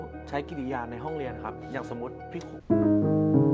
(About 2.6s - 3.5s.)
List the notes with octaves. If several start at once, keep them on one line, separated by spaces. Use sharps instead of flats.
G#2 E4
D#4
D#3 D#4
C#3